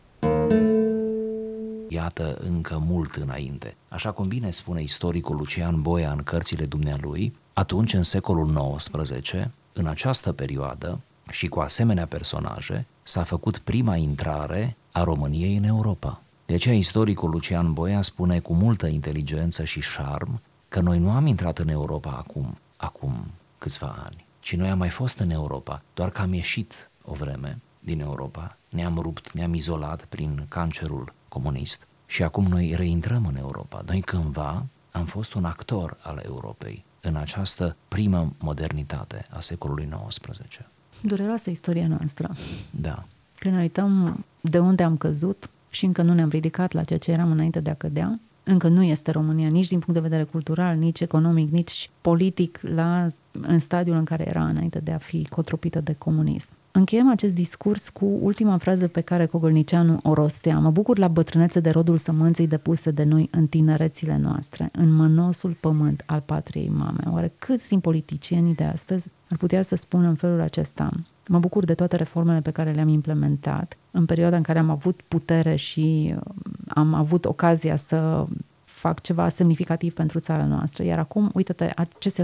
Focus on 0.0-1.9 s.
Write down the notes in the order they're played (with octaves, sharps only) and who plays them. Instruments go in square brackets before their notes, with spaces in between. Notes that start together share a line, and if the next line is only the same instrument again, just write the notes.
[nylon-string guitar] D#2
A3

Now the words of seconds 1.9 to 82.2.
iată, încă mult înainte. Așa cum bine spune istoricul Lucian Boia în cărțile dumnealui, atunci, în secolul XIX, în această perioadă și cu asemenea personaje, s-a făcut prima intrare a României în Europa. De aceea istoricul Lucian Boia spune cu multă inteligență și șarm că noi nu am intrat în Europa acum, acum câțiva ani, ci noi am mai fost în Europa, doar că am ieșit o vreme din Europa, ne-am rupt, ne-am izolat prin cancerul comunist și acum noi reintrăm în Europa. Noi cândva am fost un actor al Europei în această primă modernitate a secolului XIX. Dureroasă istoria noastră. Da. Când ne uităm de unde am căzut și încă nu ne-am ridicat la ceea ce eram înainte de a cădea, încă nu este România nici din punct de vedere cultural, nici economic, nici politic la, în stadiul în care era înainte de a fi cotropită de comunism. Încheiem acest discurs cu ultima frază pe care Cogolnicianu o rostea. Mă bucur la bătrânețe de rodul sămânței depuse de noi în tinerețile noastre, în mănosul pământ al patriei mame. Oare câți din politicienii de astăzi ar putea să spună în felul acesta? Mă bucur de toate reformele pe care le-am implementat în perioada în care am avut putere și uh, am avut ocazia să fac ceva semnificativ pentru țara noastră. Iar acum, uite-te, acestea